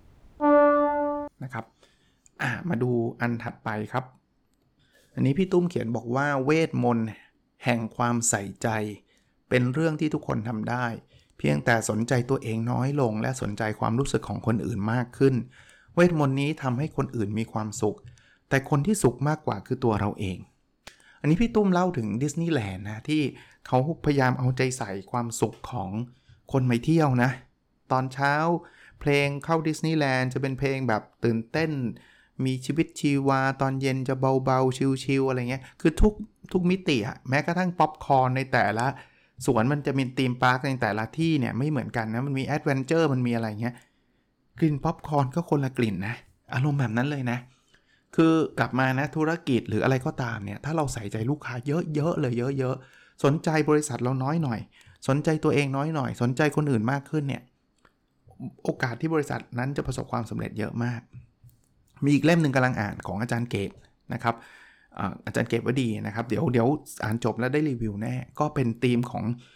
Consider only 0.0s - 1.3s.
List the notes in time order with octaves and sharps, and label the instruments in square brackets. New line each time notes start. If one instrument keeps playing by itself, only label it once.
[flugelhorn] D4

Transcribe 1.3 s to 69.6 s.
นะครับอ่ามาดูอันถัดไปครับอันนี้พี่ตุ้มเขียนบอกว่าเวทมนต์แห่งความใส่ใจเป็นเรื่องที่ทุกคนทำได้เพียงแต่สนใจตัวเองน้อยลง และสนใจความรู้สึกของคนอื่นมากขึ้นเวทมนต์นี้ทำให้คนอื่นมีความสุขแต่คนที่สุขมากกว่าคือตัวเราเองอันนี้พี่ตุ้มเล่าถึงดิสนีย์แลนด์นะที่เขาพยายามเอาใจใส่ความสุขของคนไปเที่ยวนะตอนเช้าเพลงเข้าดิสนีย์แลนด์จะเป็นเพลงแบบตื่นเต้นมีชีวิตชีวาตอนเย็นจะ เบาๆ chill ๆอะไรเงี้ย คือทุก ทุกมิติอะแม้กระทั่งป๊อปคอร์นในแต่ละ สวนมันจะมี theme park ในแต่ละที่เนี่ยไม่เหมือนกันนะ มันมี adventure มันมีอะไรเงี้ย กลิ่นป๊อปคอร์นก็คนละกลิ่นนะอารมณ์แบบนั้นเลยนะคือกลับมานะธุรกิจหรืออะไรก็ตามเนี่ย ถ้าเราใส่ใจลูกค้าเยอะๆเลยเยอะๆ สนใจบริษัทเราน้อยหน่อยสนใจตัวเองน้อยหน่อย สนใจคนอื่นมากขึ้นเนี่ยโอกาสที่บริษัทนั้นจะประสบความสำเร็จเยอะมากมีอีกเล่มหนึ่งกำลังอ่านของอาจารย์เกตนะครับอาจารย์เกตว่าดีนะครับ เดี๋ยวเดี๋ยวอ่านจบแล้วได้รีวิวแน่ ก็เป็นธีมของ